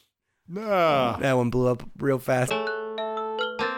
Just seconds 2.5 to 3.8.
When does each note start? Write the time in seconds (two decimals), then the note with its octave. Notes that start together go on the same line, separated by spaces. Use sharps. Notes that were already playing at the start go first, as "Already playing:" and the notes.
2.51 A3 G#4 C#5 G#5
2.67 F#6
2.98 A4 E5
3.17 E6
3.39 B4 F6 G7
3.59 A#3 C4 A5 A6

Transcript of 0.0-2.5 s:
No. that one blew up real fast.